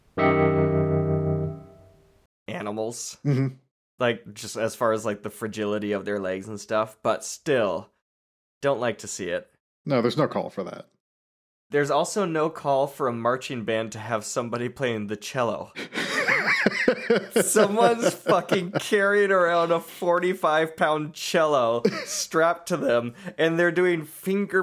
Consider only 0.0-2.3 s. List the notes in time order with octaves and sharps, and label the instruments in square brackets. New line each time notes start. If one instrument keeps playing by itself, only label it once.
[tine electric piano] F#2 D#3 G4 D#5 E5 C#7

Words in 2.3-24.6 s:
animals. Mhm. Like just as far as like the fragility of their legs and stuff, but still don't like to see it. No, there's no call for that. There's also no call for a marching band to have somebody playing the cello. Someone's fucking carrying around a 45 pound cello strapped to them, and they're doing finger